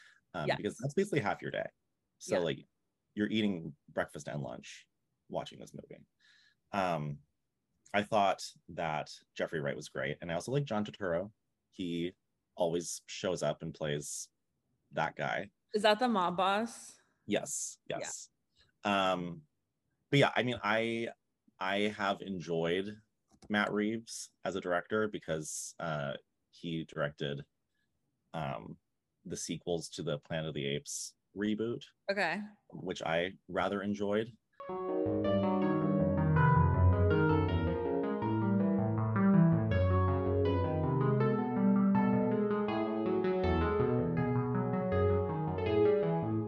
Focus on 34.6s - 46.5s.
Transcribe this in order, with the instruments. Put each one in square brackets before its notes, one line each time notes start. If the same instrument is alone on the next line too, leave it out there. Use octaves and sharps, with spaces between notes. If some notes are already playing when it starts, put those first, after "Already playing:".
Already playing: [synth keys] C#5
F#3
D#3
G#2
G2 D5
F#3
D#3 C#5
G2
F2
D#3
C3 B4
F2
F#2
G#3
D#3 A#4
F#2 A4
E2 A#4
F3
C#3
G#3
A2 A#4
G3
E3
A2
A2
G3
E3
A2
F#2 C#5
F#3
C#3
F#2
F2 B4
D#3
C3
G#3
B2 A4
B2
G3
G3
B2 A4
B2
G#3
G#3
A2 G#4
A2
F#3
F#3
E2 A4
G#3
B2
E2
B2 G#4
B2
F#3
F#3
F#2 G#4
F#3
D#3
F#2
A4
A2 G#4
G3
E3
A2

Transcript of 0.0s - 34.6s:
um, Yes. because that's basically half your day. So Yeah. like you're eating breakfast and lunch watching this movie. Um, I thought that Jeffrey Wright was great, and I also like John Turturro. He always shows up and plays that guy. is that the mob boss Yes, yes. Um, but yeah, I mean, I I have enjoyed Matt Reeves as a director because uh, he directed um, the sequels to the Planet of the Apes reboot, okay which I rather enjoyed